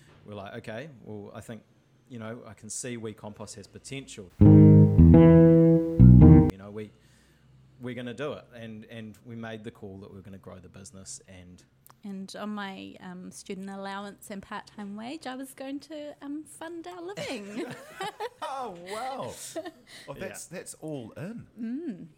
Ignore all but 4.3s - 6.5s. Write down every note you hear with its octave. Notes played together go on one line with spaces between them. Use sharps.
G#2 D#3
E2
E3
B1
E2 D#3